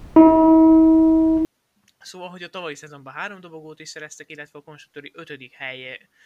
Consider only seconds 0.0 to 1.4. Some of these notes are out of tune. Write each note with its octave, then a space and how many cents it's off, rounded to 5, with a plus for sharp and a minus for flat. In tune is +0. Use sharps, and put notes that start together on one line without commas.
E4 -45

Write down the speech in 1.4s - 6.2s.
Szóval, hogy a tavalyi szezonban három dobogót is szereztek, illetve a konstruktőri ötödik helye